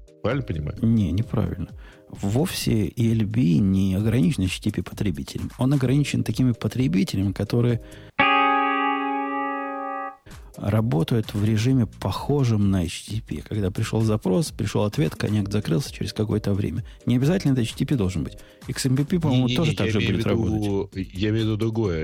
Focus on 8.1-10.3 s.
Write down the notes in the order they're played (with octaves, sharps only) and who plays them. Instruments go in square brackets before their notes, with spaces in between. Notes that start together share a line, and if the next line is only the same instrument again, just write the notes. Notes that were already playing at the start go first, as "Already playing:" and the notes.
[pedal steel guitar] C#4 G4 G#4